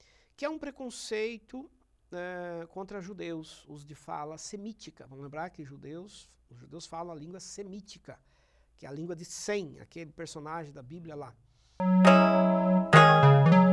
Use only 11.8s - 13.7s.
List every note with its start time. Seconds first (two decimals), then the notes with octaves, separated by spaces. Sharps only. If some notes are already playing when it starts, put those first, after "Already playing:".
Already playing: F#3
12.05 G#3 C#4 E4
12.93 D#3 G#3 C#4 G#4
13.23 C#3
13.46 E3
13.52 F#3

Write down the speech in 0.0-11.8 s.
que é um preconceito é, contra judeus, os de fala semítica. Vamos lembrar que judeus, os judeus falam a língua semítica, que é a língua de Sem, aquele personagem da Bíblia lá.